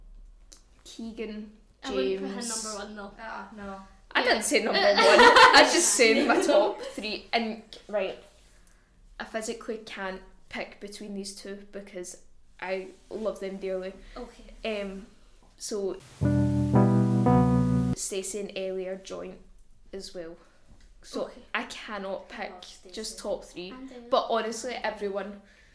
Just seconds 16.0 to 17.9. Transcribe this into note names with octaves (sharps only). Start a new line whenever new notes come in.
E2 B2 G3 D4
B2 G3 B3 E4
D2 C3 F#3 B3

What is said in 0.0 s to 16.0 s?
Keegan, I wouldn't put him number one though. Ah, no. I didn't say number one. I just said my top three. And right, I physically can't pick between these two because I love them dearly. Okay. Um, so